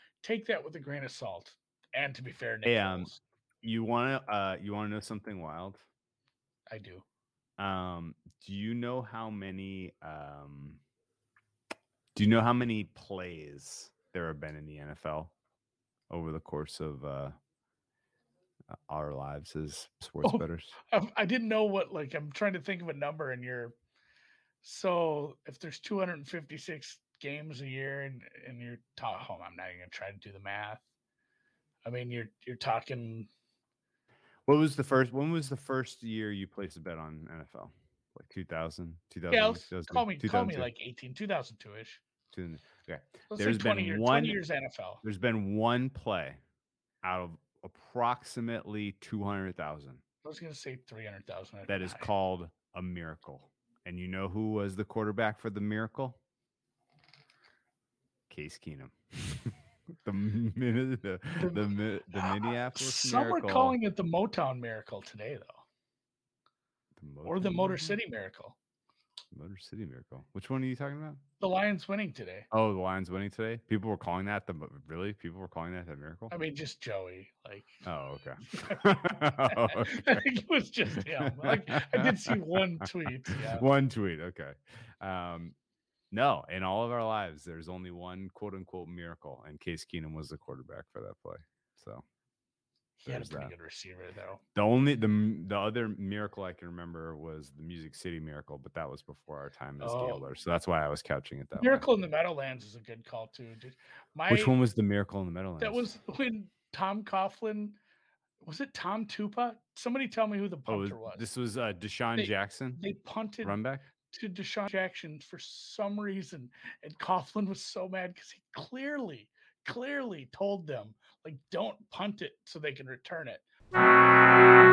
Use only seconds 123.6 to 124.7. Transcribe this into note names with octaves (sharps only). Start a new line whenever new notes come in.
B2 F#3 A3 C4 F#4
F#4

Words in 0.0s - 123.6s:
take that with a grain of salt. And to be fair, Nick hey, um, you want to uh, you want to know something wild? I do. Um, do you know how many um, do you know how many plays there have been in the NFL over the course of uh, Uh, our lives as sports oh, bettors? I didn't know what like I'm trying to think of a number and you're so if there's 256 games a year and and you're talking home, I'm not even gonna try to do the math. I mean you're you're talking what was the first when was the first year you placed a bet on NFL? Like 2000, 2000, yeah, 2000, call me call me like 18 2002ish. Okay. Let's there's been years, one years NFL. There's been one play out of approximately 200,000. I was going to say 300,000. That is called a miracle. And you know who was the quarterback for the miracle? Case Keenum. the, the, the, the, the Minneapolis Some miracle. calling it the Motown miracle today, though, the or the Motor City miracle. Motor City miracle. Which one are you talking about? The Lions winning today. Oh, the Lions winning today. People were calling that the really. People were calling that the miracle. I mean, just Joey. Like, Oh, okay. I think it was just him. Like, I did see one tweet. Yeah. One tweet. Okay. Um, no, in all of our lives, there's only one quote unquote miracle, and Case Keenum was the quarterback for that play. So He had a pretty that. good receiver, though. the only the the other miracle I can remember was the Music City miracle, but that was before our time as Oh. gamblers. So that's why I was couching it that way. Miracle in the Meadowlands is a good call too. Dude. My Which one was the miracle in the Meadowlands? that was when Tom Coughlin was it Tom Tupa? Somebody tell me who the Oh, punter was. this was uh, DeSean They- Jackson, they punted run back. to DeSean Jackson for some reason, and Coughlin was so mad because he clearly, clearly told them like, "Don't punt it so they can return it,